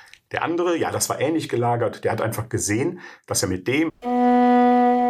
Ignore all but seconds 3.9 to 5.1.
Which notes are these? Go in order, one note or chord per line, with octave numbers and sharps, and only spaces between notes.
B3